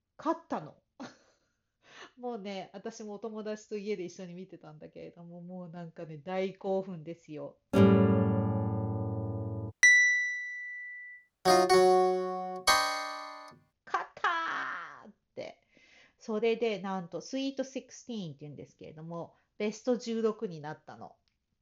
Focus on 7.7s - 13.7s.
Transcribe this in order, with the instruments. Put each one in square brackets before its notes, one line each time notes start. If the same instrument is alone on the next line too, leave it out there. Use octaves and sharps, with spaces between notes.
[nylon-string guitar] F#2 A2 G3 C#4
[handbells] B6
[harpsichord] F#3 D#4 F4
F#3 F#4
D4 C5 D#5 G5 B5 C#6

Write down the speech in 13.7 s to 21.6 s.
勝ったーって。それで、なんと、 Sweet 16って言うんですけれども、ベスト16になったの。